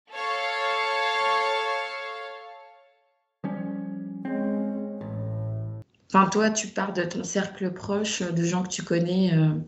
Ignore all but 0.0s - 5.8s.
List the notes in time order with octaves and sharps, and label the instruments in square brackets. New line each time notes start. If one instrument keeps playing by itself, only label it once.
[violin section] A4 C#5 F5
[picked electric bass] F3 G3 C#4
[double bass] G#3 C#4 [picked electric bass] C4
[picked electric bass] A1 [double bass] A2